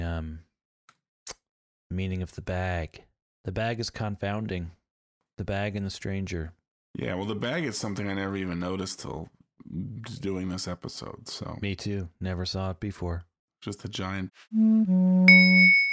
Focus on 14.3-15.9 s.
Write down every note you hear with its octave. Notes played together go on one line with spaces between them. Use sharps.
A3
F#3
C#7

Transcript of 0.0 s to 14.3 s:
um meaning of the bag. The bag is confounding. The bag and the stranger. Yeah, well, the bag is something I never even noticed till doing this episode. So, Me too. Never saw it before. just a giant